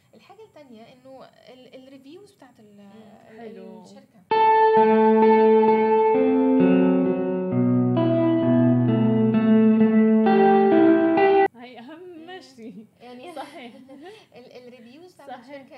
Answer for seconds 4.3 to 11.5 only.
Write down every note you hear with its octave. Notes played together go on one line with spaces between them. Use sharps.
A4
A3
A4
A4
C4
F#3
F#3
B2
E4
B2
A3
A3
A3
G4
E4
G4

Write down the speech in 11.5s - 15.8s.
هي أهم. شيء يعني صحيح. ال reviews بتاعت الشركة